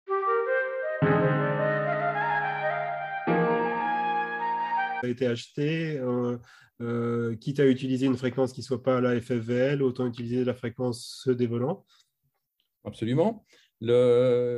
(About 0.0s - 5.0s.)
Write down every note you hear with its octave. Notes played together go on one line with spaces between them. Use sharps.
G4
A#4
C5
D#5
D3 G#3 C4 D#4 G#4
C5
D5
D#5
F5
D#5
F5
G#5
A#5
G#5
G5
D#5
F5
G5
F3 A#3 D#4 G#5
A#5
G#5
A#5
G#5
A#5
A#5
G5